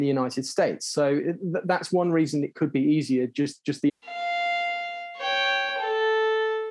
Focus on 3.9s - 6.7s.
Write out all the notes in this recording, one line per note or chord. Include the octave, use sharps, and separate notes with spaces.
F5
C#5 G5
A4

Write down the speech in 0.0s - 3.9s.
the United States. So that's one reason it could be easier. Just just the